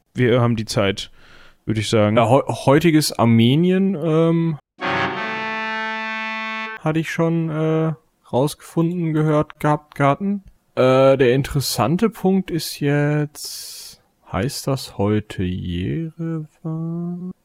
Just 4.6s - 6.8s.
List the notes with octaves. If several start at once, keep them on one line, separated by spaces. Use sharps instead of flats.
G2 C3 D#3 F3 F#3 C#5
A3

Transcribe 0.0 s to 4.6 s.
wir haben die Zeit, würde ich sagen. Ja, heu heutiges Armenien ähm,